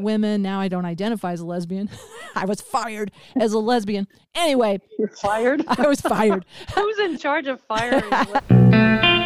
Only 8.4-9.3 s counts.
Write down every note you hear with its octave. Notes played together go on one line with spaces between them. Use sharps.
B1
A3
F4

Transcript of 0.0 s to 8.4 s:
boy. women. Now I don't identify as a lesbian. I was fired as a lesbian. Anyway, you're fired I was fired. who's in charge of firing?